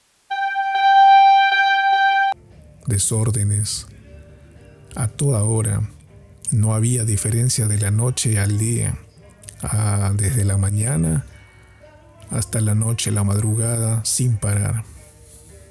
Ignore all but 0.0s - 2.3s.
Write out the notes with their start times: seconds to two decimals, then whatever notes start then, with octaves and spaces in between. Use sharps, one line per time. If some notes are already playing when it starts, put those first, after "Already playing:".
0.31 G5
0.75 G5
1.52 G5
1.93 G5